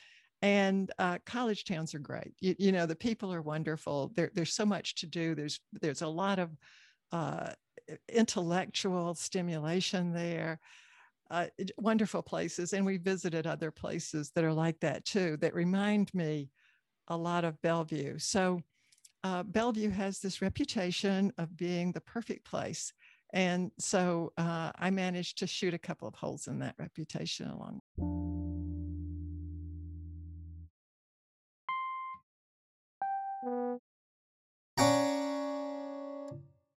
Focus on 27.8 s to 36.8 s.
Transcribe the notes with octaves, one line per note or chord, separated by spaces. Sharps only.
E2 F3 D4
C6
G5
B3
C#4 D4 F#5 A#5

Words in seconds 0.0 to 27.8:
and uh, college towns are great. You, you, know, the people are wonderful. There, there's so much to do. There's there's a lot of uh, intellectual stimulation there. Uh, wonderful places, and we visited other places that are like that too. That remind me a lot of Bellevue. So uh, Bellevue has this reputation of being the perfect place. And so uh, I managed to shoot a couple of holes in that reputation along